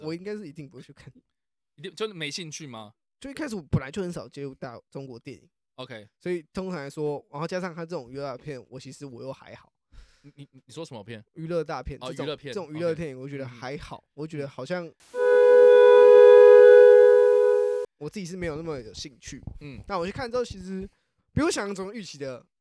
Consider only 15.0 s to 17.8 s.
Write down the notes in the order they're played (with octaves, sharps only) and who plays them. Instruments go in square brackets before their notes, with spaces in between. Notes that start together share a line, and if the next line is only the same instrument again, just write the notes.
[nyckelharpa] G#4 B4